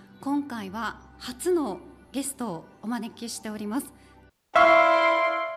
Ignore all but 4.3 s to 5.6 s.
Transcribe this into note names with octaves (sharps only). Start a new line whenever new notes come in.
E4 D5 E5 F5 C6 C#6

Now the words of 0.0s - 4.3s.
今回は初のゲストをお招きしております。